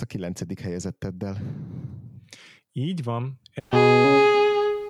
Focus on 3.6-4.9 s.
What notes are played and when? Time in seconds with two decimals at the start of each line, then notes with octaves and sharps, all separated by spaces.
3.73 B2 G#4
4.04 C#3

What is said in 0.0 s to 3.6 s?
a kilencedik helyezetteddel. Így van.